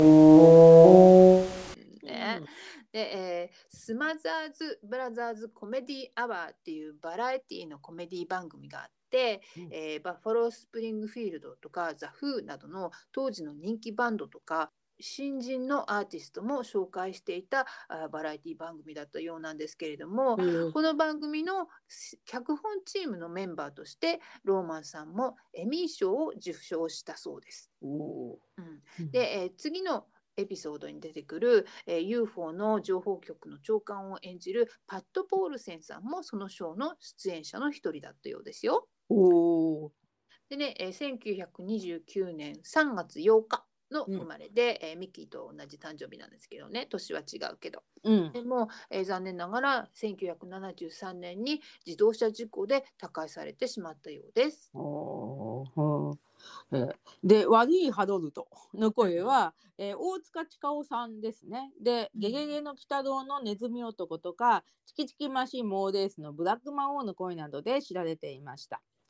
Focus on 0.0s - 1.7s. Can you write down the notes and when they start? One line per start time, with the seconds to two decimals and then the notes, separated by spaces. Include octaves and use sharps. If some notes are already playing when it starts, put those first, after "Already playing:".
Already playing: D#3
0.37 E3
0.85 F#3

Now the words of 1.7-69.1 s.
ねで、えースマザーズ・ブラザーズ・コメディアワーっていうバラエティのコメディ番組があって、うんえーバッファロー・スプリングフィールドとかザ・フーなどの当時の人気バンドとか新人のアーティストも紹介していたあバラエティ番組だったようなんですけれども、うんこの番組のし脚本チームのメンバーとしてローマンさんもエミー賞を受賞したそうです。うん。で、えー次の エピソードに出てくる、えー UFO の情報局の長官を演じるパット・ポールセンさんもそのショーの出演者の一人だったようですよ。でね、えー1929年3月8日のうん。生まれで、えーミッキーと同じ誕生日なんですけどね。年は違うけど。うん。でも、えー残念ながら1973年に自動車事故で他界されてしまったようです。えーで悪いハドルドの声は、えー大塚千佳夫さんですね。で「ゲゲゲの鬼太郎」のネズミ男とか「チキチキマシンモーレース」のブラック魔王の声などで知られていました。